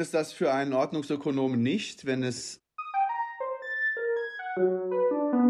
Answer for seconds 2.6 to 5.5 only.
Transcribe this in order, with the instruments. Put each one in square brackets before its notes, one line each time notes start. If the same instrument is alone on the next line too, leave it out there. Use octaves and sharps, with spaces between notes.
[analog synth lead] D#6
G5
A#5
C5
A6
A#4
G#6
F#5
F#3
B4
D4
B3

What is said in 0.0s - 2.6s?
ist das für einen Ordnungsökonomen nicht. Wenn es